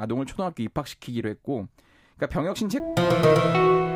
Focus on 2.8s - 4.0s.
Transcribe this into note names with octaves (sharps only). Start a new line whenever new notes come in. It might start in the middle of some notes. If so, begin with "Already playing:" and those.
Already playing: E4
F3
E3
D#3
E3
F#4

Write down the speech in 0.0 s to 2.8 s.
아동을 초등학교 입학시키기로 했고 그러니까 병역 신체